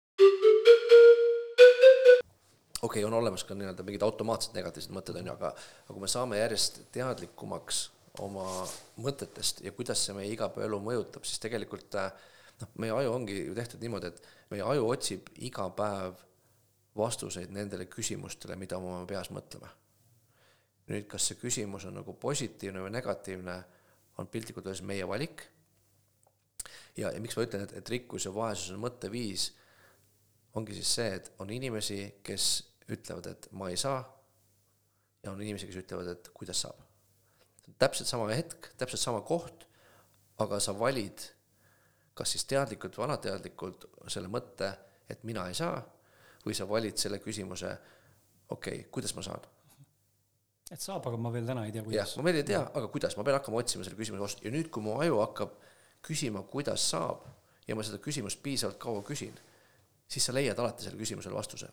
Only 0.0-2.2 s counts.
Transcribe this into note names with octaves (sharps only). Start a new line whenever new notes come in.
G4
A4
A#4
A#4
B4
C5
B4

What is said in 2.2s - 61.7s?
okei okay,, on olemas ka nii-öelda mingid automaatsed negatiivsed mõtted, on ju, aga, aga kui me saame järjest teadlikumaks oma mõtetest ja kuidas see meie igapäevaelu mõjutab, siis tegelikult noh, meie aju ongi ju tehtud niimoodi, et meie aju otsib iga päev vastuseid nendele küsimustele, mida me oma peas mõtleme. nüüd, kas see küsimus on nagu positiivne või negatiivne, on piltlikult öeldes meie valik. ja, ja miks ma ütlen, et, et rikkus ja vaesus on mõtteviis ongi siis see, et on inimesi, kes ütlevad, et ma ei saa. ja on inimesi, kes ütlevad, et kuidas saab. täpselt sama hetk, täpselt sama koht, aga sa valid kas siis teadlikult või alateadlikult selle mõtte, et mina ei saa, või sa valid selle küsimuse, okei okay,, kuidas ma saan et saab, aga ma veel täna ei tea, kuidas. ma veel ei tea, aga kuidas, ma pean hakkama otsima selle küsimuse vastust ja nüüd, kui mu aju hakkab küsima, kuidas saab ja ma seda küsimust piisavalt kaua küsin siis sa leiad alati sellele küsimusele vastuse.